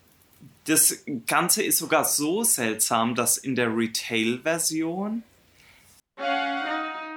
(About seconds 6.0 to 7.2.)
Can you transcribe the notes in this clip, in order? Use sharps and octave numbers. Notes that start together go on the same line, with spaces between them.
C#4 F5 F#5
D#4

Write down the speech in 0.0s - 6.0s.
Das Ganze ist sogar so seltsam, dass in der Retail-Version